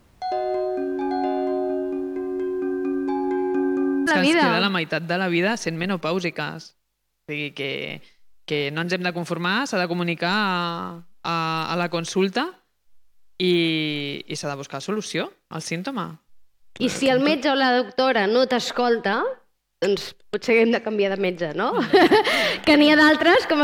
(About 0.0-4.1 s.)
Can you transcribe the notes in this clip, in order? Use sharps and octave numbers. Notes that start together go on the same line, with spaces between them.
F#5
F#4 D#5
F#4
C#4
C#4 G#5
F#5
F#4 D#5
F#4
C#4
C#4
F#4
F#4
C#4
C#4
F#4 G#5
F#4
C#4
C#4